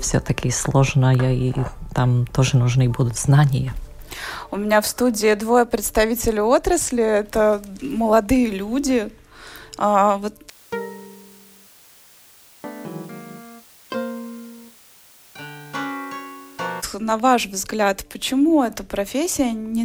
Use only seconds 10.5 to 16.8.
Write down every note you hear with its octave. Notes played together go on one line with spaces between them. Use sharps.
G3 A4 A#4 A#5
A3 B3 D4
D#3 E3 F#3 G#3
A#3
A#3 C5
D3 G5
C#4 F#4 B4 C5 D5
C#5
B2 F3 A#3 F#4 C5